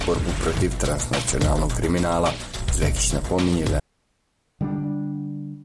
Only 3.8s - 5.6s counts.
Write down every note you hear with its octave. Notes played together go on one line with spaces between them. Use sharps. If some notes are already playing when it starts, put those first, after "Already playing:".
D3 G3 A#3 D4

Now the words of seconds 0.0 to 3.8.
borbu protiv transnacionalnog kriminala. Zvekić napominje da